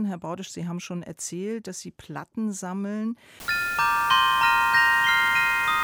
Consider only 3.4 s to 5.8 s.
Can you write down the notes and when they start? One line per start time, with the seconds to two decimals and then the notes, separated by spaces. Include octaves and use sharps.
3.48 F6 A6 D#7
3.79 A#5 D6 G6
4.10 C6 G6 A#6 D#7 G7
4.41 A#5 F6 A#6 D#7
4.74 G6 A#6 F7
5.04 F6 C7 G7
5.35 F6 A#6 D#7
5.68 D#6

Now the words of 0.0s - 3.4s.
Herr Baudisch, Sie haben schon erzählt, dass Sie Platten sammeln